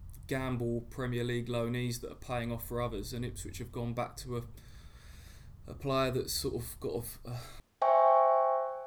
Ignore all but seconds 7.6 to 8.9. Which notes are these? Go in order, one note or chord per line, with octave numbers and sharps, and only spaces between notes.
C5 E5 G5 G#5 C#6